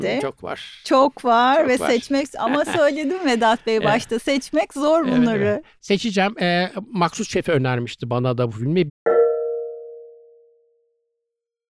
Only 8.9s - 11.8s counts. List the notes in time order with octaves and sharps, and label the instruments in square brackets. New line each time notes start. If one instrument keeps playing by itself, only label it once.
[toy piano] A#4 B4 C#5 D#5 F5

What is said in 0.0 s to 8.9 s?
Film çok var. Çok var Çok ve var. seçmek ama söyledim Vedat Bey Evet. başta seçmek zor Evet, bunları. evet. Seçeceğim. Ee, Maksut Şefi önermişti bana da bu filmi.